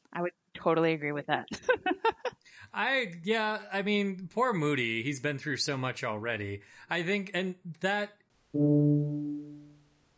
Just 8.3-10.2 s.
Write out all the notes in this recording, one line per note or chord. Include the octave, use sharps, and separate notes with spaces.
D3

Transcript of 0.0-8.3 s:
I would totally agree with that. I yeah, I mean, poor Moody. He's been through so much already. I think, and that